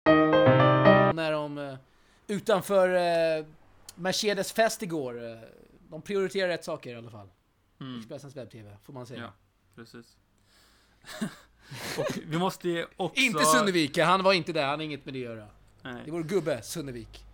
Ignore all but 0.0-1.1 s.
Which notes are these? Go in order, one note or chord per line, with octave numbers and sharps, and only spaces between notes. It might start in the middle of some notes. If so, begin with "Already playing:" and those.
D#3 D#5
C5
C3
D5
G3 D#5